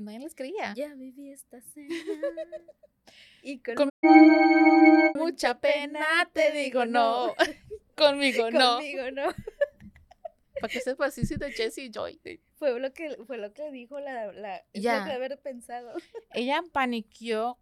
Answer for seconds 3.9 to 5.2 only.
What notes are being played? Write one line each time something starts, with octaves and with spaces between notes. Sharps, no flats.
D#4 E4 G5 C#7